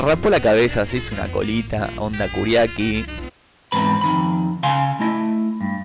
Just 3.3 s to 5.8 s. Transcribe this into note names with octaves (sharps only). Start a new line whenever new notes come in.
E2 G#2 C4 B4 B5
F2 D#3 B5
C#3 F5 G#5 C6
A3 E4 D#5
G2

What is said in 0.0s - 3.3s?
rapó la cabeza, se hizo una colita, onda Kuriaki.